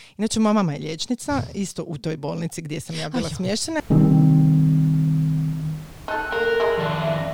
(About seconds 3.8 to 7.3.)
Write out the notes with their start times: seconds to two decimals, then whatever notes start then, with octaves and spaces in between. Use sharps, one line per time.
3.90 C3 D#3 G3 C4
6.08 D#4 A4 F#6
6.32 A#3 A4 A#4
6.60 G#3 E4 E5
6.78 F2 D#3 D5 A5
7.14 A#6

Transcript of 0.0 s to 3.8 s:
Inače, moja mama je liječnica, isto u toj bolnici gdje sam ja bila smještena.